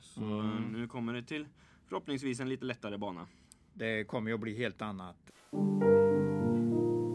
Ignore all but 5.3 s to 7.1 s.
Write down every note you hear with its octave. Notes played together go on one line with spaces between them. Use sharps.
D3 G3
G2 A#4
D3 G3
A#2
F3 A#3 D#4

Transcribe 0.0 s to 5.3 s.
Så Mm. nu kommer det till förhoppningsvis en lite lättare bana. Det kommer ju att bli helt annat.